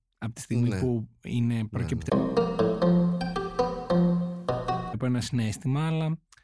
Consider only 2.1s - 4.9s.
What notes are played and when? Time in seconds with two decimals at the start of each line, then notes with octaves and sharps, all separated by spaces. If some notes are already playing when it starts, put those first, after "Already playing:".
2.12 C2
2.37 A#3
2.59 A2
2.82 F3
3.21 G5
3.36 G4
3.59 B3
3.90 F3
4.49 B2
4.68 F#4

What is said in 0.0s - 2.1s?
από τη στιγμή ναι. που είναι, προκύπτει ναι, ναι.